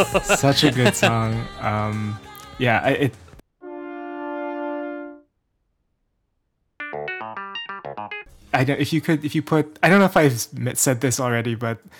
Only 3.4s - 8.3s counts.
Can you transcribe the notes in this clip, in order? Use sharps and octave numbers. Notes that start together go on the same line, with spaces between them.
D4 F4
D4
D2
F#4
A2
G3
A#5
G3
C#2
G#2
G#4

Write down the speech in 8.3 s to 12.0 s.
I don't. If you could, if you put, I don't know if I've said this already, but